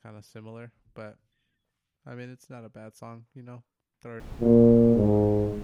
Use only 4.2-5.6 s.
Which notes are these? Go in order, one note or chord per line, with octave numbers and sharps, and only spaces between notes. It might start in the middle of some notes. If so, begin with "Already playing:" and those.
A#2
G#2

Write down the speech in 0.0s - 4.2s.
kind of similar, but I mean it's not a bad song, you know. Throw